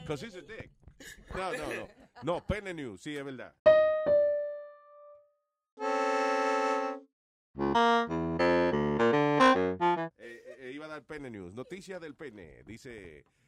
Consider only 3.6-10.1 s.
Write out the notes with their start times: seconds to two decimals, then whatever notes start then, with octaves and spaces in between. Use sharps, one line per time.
3.66 D#5
4.06 D5
5.79 C4 C#4 A4
7.57 C#2
7.75 A#3
8.09 E2
8.39 F2
8.72 D2
8.99 A#2
9.13 D3
9.40 C4
9.55 F#2
9.81 F3
9.97 E3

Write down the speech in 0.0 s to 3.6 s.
Because he's a dick. No, no, no. No, Pene News, sí, es verdad.